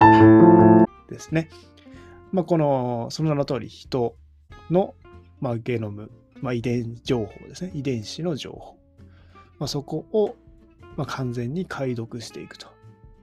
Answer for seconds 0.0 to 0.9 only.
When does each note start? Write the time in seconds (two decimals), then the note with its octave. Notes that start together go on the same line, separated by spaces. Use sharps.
0.01 A2 A5
0.20 A2
0.40 F3
0.59 A2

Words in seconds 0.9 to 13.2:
ですね。まあ、この、その名の通り、人の、まあ、ゲノム、まあ、遺伝情報ですね。遺伝子の情報。まあ、そこを、まあ、完全に解読していくと